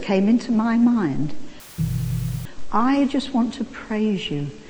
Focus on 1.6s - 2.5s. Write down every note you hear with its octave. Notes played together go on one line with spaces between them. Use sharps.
G1 B2 D#3 E3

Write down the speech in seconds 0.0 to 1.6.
came into my mind.